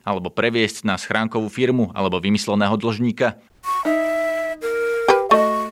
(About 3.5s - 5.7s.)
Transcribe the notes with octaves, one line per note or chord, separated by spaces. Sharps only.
C#6
D#4 E5
A#4
G4 B4
A3 F#4 D#5 C#6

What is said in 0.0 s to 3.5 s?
alebo previesť na schránkovú firmu alebo vymysleného dlžníka.